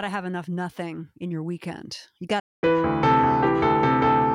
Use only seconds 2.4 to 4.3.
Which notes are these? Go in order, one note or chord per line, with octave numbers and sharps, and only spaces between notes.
E3 B4
D2
C3 A4
D2
E3 G4
D2 A4
C3 A4
D2 A4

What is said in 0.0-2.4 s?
to have enough nothing in your weekend. You got